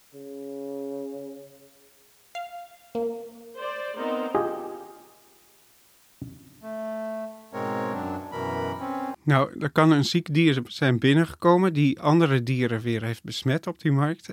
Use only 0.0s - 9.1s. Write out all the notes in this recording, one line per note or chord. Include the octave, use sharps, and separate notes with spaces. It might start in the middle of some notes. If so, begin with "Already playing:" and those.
C#3
F5
A#3
C5 D5
B3 C4 D#4 A#4 C5
F4 G4 G#4 D#5
A3
G#2 B2 G#3 C4 A#4 C#5
F#2 F#3 D4
F#2 B2 E3 A#4 B5
C4 C#4